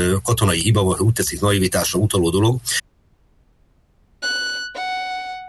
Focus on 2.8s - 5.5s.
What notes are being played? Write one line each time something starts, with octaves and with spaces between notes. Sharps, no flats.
F#6
F#5